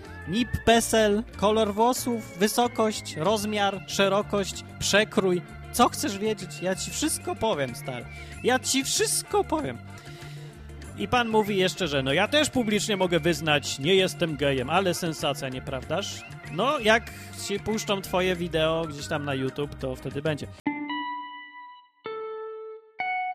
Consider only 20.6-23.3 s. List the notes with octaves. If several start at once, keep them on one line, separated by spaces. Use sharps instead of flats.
D4
B5
A4
F#5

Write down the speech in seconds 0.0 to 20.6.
NIP, PESEL, kolor włosów, wysokość, rozmiar, szerokość, przekrój. Co chcesz wiedzieć? Ja ci wszystko powiem, stary. Ja ci wszystko powiem. I pan mówi jeszcze, że no ja też publicznie mogę wyznać, nie jestem gejem, ale sensacja, nieprawdaż? No, jak ci puszczą twoje wideo gdzieś tam na YouTube, to wtedy będzie.